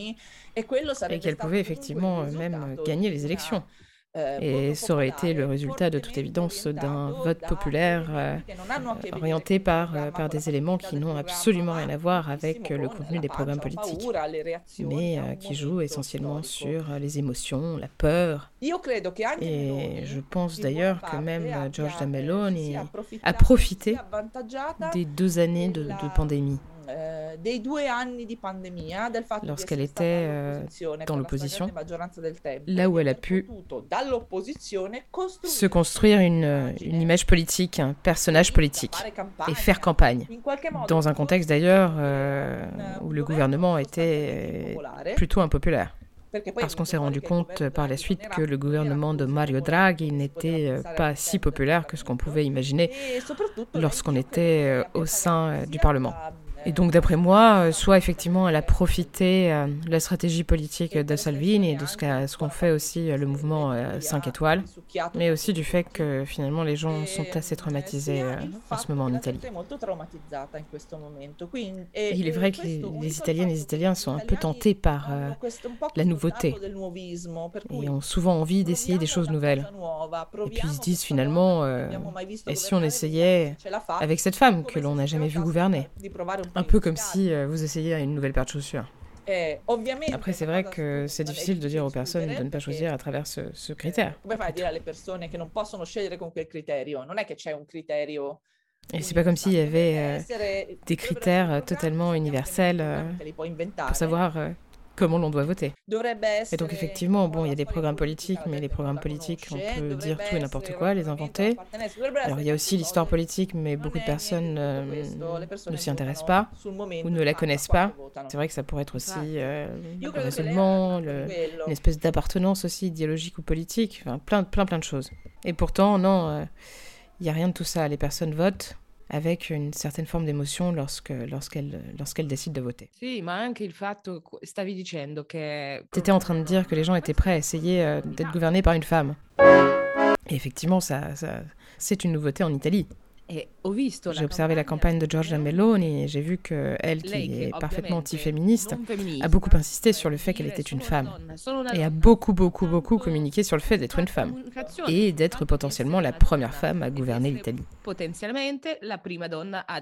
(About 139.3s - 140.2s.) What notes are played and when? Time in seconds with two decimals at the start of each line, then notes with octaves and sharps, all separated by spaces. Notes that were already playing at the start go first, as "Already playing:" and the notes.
139.39 C#3 F#3 C#4 E4 C#5
139.96 G#3 C#4 E4